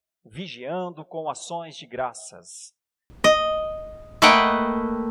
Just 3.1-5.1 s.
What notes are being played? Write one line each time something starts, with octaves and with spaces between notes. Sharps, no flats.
D#5
A3 A#3 B4 D#5 F#5 G5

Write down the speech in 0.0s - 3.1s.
vigiando com ações de graças